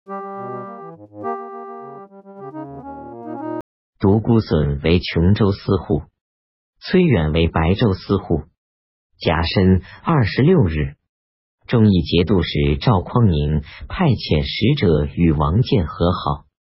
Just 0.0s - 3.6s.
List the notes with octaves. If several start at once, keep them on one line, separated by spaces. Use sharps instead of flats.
G3 G4
G3
B2
G3
A#3
E3
G#2
G#2
A#3 G4
A#3
A#3
A#3
C#3
G3
G3
G3
C#3 G4
C#3 D#4
D#2
B3
D#2 C#4
A#2
A#3
A#2 D#4
C#4
A#2 D#4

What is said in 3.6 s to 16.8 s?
独孤损为琼州司户，崔远为白州司户。甲申二十六日。忠义节度使赵匡宁派遣使者与王建和好。